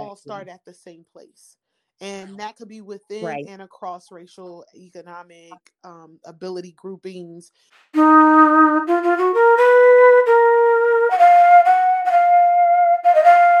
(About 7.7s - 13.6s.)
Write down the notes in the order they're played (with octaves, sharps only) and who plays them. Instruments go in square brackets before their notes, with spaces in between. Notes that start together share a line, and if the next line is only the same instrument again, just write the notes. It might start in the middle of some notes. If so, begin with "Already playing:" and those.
[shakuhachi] D#4
F4
F4
F#4
A#4
B4
A#4
F#5
F5
F#5
F#5
F5
F5
D#5
F5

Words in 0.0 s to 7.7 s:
all start at the same place. And that could be within right. and across racial, economic, um, ability groupings,